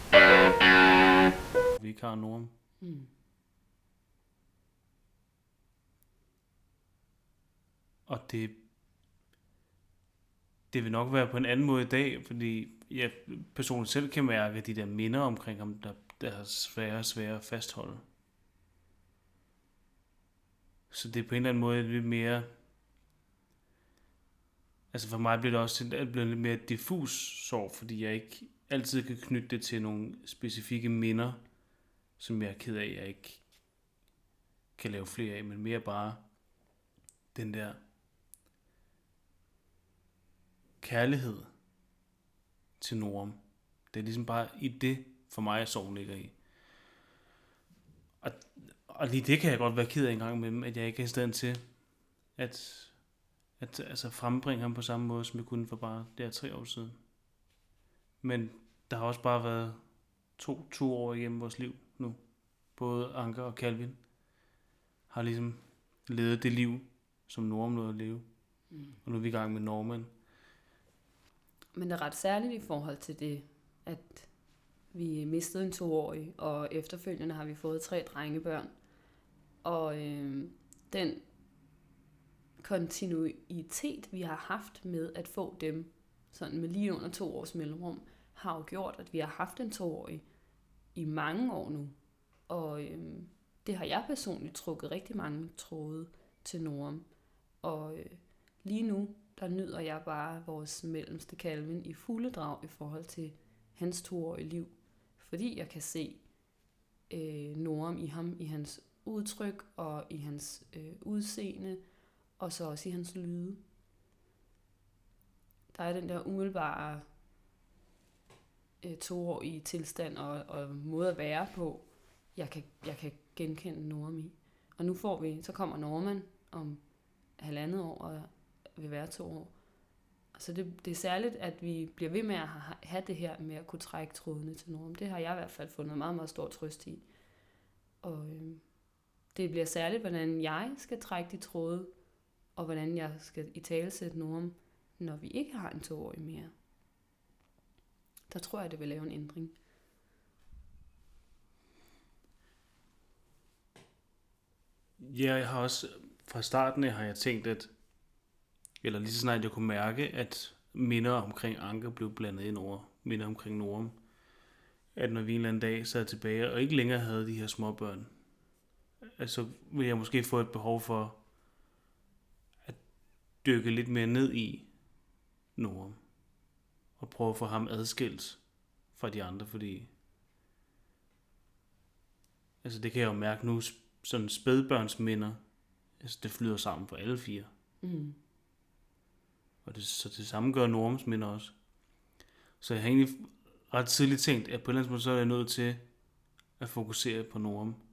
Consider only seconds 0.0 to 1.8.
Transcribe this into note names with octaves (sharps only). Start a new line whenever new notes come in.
F#2 D5
B4
A#4
F#2
B4